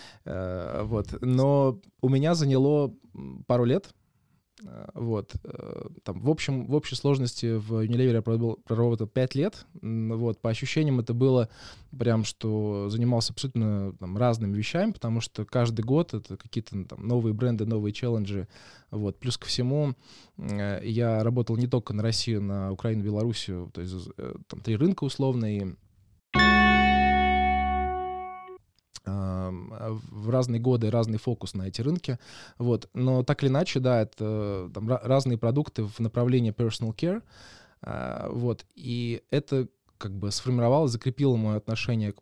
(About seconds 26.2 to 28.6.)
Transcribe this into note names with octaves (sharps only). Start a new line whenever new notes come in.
C#2 F#4 A6